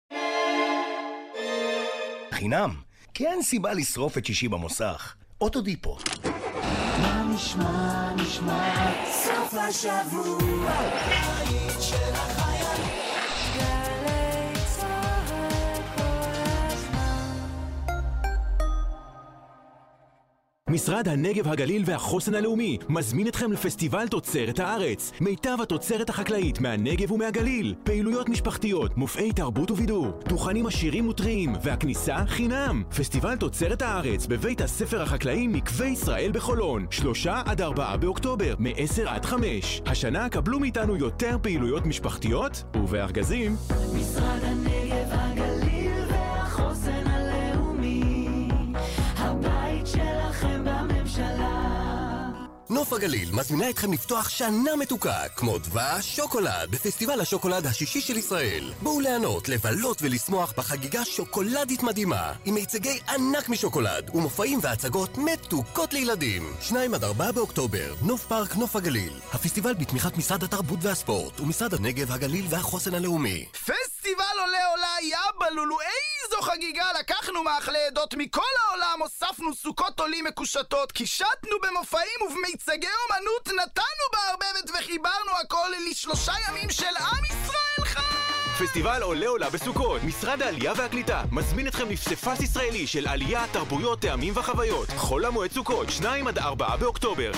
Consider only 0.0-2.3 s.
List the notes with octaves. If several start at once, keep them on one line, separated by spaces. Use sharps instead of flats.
D4 F4 A4 E5 G#5 C6
A#3 A4 C5 D#5 D#6 A6